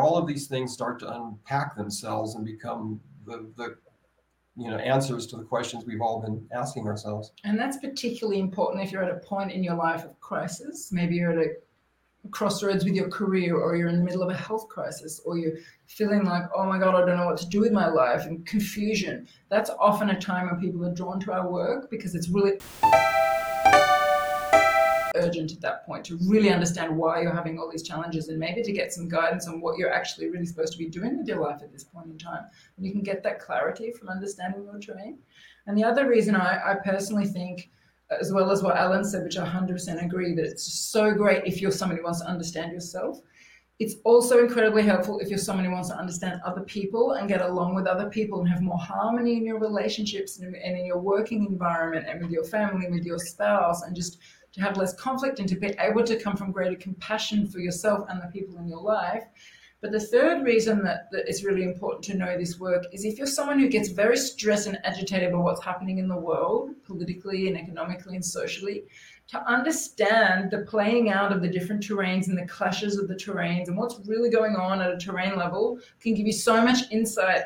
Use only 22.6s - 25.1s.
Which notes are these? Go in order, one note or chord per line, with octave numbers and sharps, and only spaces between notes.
A5
E5 G5
G5
D5 F#5
E5 G5